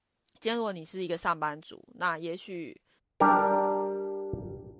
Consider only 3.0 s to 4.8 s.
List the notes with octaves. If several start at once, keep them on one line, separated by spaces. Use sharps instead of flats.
G3 D4 G4 A#4